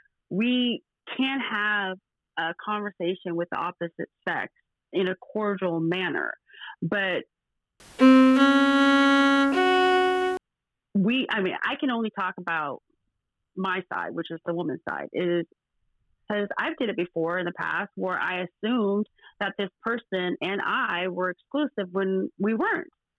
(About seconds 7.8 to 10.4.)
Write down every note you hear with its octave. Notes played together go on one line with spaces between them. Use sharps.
C4
C#4
F#4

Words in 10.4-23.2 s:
we, I mean, I can only talk about my side, which is the woman's side, is because I've did it before in the past where I assumed that this person and I were exclusive when we weren't.